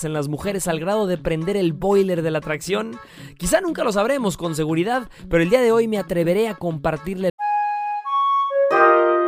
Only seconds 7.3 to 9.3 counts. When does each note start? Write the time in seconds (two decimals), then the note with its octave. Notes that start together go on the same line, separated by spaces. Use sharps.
7.39 G#5
8.05 C#6
8.50 C#5
8.70 F4 G4 A#4 D#5